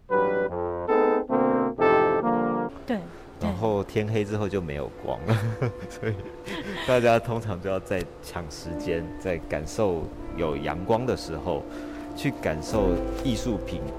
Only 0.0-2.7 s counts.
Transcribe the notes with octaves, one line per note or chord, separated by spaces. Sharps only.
A1 G2 F#3 G3 B4
F2
A3 B3 C4 D#4 G#4 A4
B2 D3 A#3 C4
A1 F2 C3 D#4 G4 A4
D3 F3 G3 A#3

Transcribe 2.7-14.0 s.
对，对然后天黑之后就没有光了，所以大家通常都要在抢时间，在感受有阳光的时候，去感受艺术品